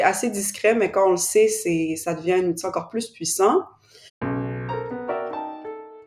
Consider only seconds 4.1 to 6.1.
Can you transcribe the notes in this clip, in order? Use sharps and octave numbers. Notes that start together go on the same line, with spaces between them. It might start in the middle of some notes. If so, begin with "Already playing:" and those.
B1 C#3 C#4
A4 A#4 C5 A#5
B3
F#4 A#4 D5 E5 G5
D#4 G5 A5
A4